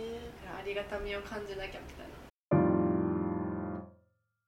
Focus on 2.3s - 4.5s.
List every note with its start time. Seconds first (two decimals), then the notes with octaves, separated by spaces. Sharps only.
2.51 F2 A2 D#3 G3 F4 D5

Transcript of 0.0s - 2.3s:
ありがたみを感じなきゃみたいな。